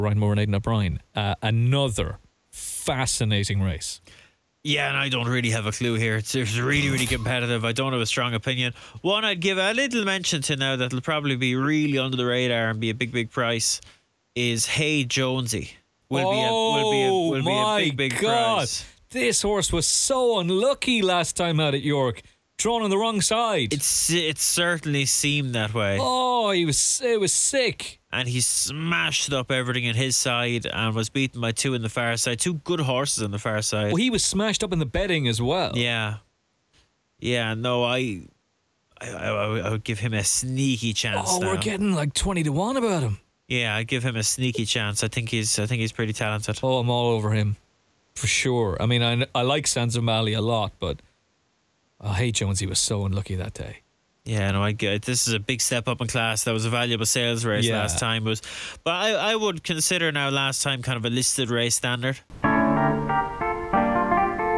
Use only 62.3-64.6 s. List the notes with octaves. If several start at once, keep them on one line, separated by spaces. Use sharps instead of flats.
D3 A3 C#4 E4 A4 C#5
G4 A#4
G4 A#4
F4 A4
G3 A#3 D4 G4
F4
F4
G4
F4 A4